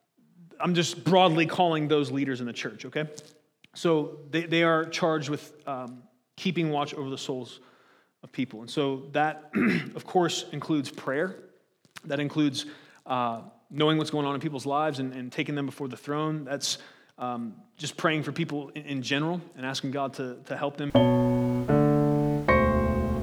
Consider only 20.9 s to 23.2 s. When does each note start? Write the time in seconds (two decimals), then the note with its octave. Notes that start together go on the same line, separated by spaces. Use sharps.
20.95 B2 C#5 A5 G7
21.68 D3 A3
22.48 E1 D2 C5 C#6 A#6 C#7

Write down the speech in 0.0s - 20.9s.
I'm just broadly calling those leaders in the church, okay? So they, they are charged with um, keeping watch over the souls of people. And so that, of course, includes prayer. That includes uh, knowing what's going on in people's lives and, and taking them before the throne. That's um, just praying for people in, in, general and asking God to, to help them,